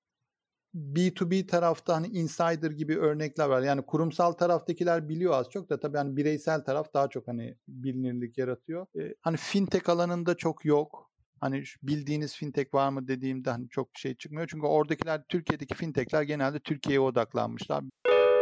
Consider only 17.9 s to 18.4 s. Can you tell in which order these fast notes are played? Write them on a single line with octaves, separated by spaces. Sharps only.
B4 G#4 D5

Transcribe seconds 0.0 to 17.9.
B2B tarafta hani insider gibi örnekler var. Yani kurumsal taraftakiler biliyor az çok da tabii hani bireysel taraf daha çok hani bilinirlik yaratıyor. Ee, hani fintech alanında çok yok hani bildiğiniz fintech var mı dediğimde hani çok bir şey çıkmıyor. Çünkü oradakiler Türkiye'deki fintechler genelde Türkiye'ye odaklanmışlar.